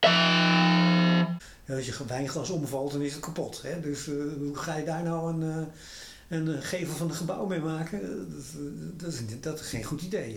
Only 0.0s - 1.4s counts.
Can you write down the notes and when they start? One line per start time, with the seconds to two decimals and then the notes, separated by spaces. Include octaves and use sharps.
0.04 F3 E5